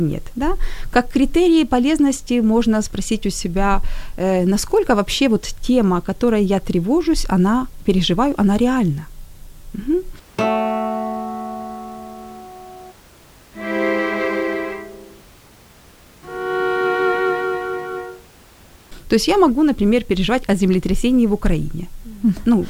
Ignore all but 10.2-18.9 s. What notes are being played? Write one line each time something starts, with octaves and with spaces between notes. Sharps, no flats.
A3 F#4 E5 C#6
G#3 E4 G4 C5
F#4 A#4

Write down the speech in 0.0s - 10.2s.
нет. Да? Как критерии полезности можно спросить у себя, э, насколько вообще вот тема, которой я тревожусь, она переживаю, она реальна. Угу.